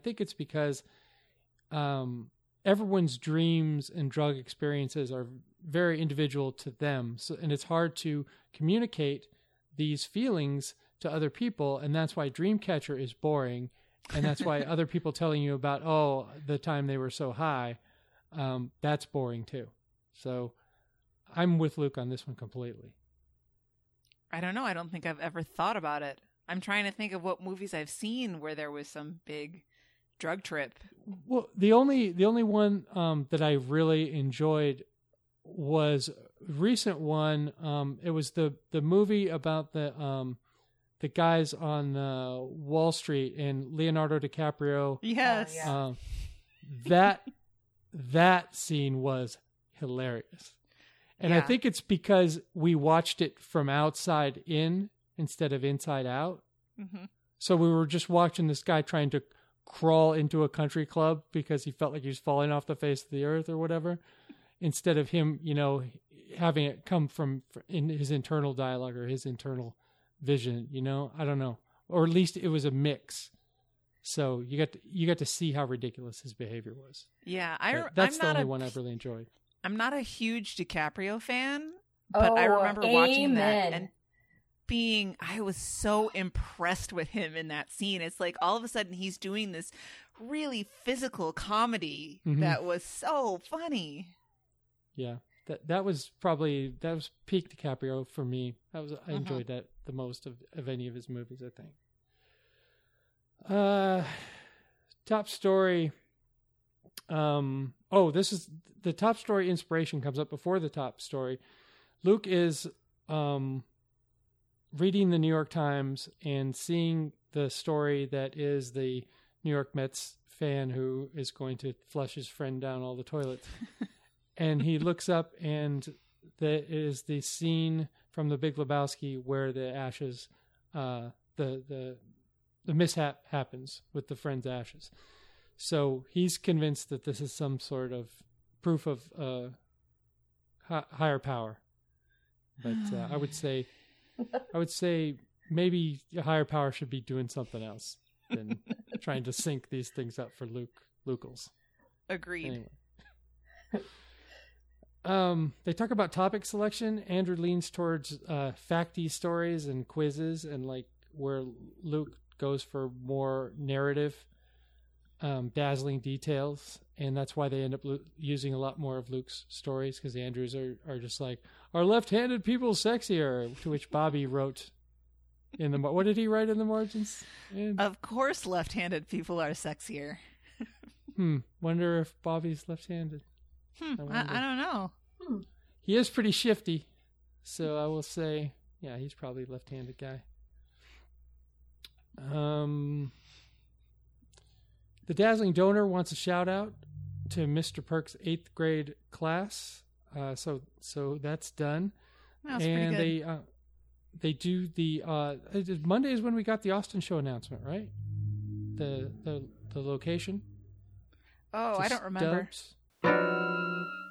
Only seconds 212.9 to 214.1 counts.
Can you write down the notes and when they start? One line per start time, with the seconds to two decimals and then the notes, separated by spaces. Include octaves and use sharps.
213.04 F3 F#3 D4 D#4 F#4 B4 E6 F6